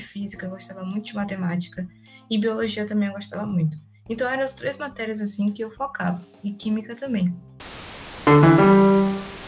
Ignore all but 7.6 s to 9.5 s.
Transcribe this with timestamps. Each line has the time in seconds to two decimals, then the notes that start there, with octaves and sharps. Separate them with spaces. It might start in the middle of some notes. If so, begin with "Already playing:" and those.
8.27 D3
8.43 E3
8.58 G3